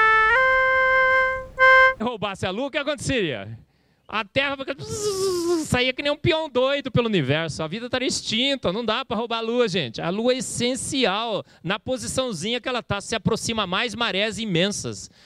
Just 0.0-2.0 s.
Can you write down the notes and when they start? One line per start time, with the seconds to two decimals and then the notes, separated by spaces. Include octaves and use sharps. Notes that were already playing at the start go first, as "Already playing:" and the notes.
Already playing: A4
0.31 A#4
0.36 C5
1.60 C5